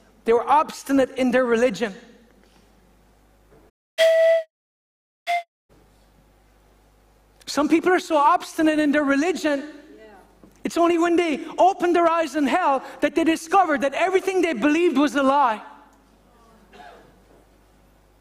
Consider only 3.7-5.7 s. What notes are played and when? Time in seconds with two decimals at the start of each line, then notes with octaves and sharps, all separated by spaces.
3.99 E5
5.27 F5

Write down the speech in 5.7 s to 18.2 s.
Some people are so obstinate in their religion, it's only when they opened their eyes in hell that they discovered that everything they believed was a lie.